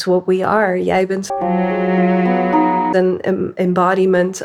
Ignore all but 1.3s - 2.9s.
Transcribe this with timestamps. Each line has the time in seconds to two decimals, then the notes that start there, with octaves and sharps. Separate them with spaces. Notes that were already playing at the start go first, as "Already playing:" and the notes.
Already playing: G4 C#5
1.41 F3 F#3
1.70 G#3
1.97 F4
2.25 B3
2.53 D#4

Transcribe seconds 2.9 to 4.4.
een embodiment